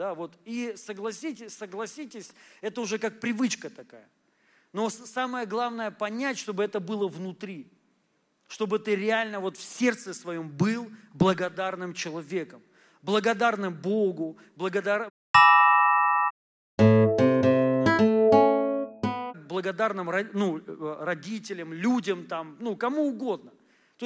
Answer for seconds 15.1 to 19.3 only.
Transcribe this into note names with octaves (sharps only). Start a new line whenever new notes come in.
G#5 B5 D6 E6 A#6 E7
A2
C3
C3
E4
A3
C#4
B3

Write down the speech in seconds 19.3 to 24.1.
благодарным ну, э, родителям, людям там, ну, кому угодно. То